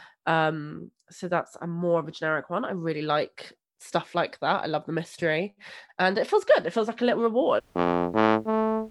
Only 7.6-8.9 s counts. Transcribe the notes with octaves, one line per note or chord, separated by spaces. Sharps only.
F2
A2
A3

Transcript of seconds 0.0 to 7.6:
um so that's a more of a generic one. I really like stuff like that. I love the mystery. And it feels good. It feels like a little reward.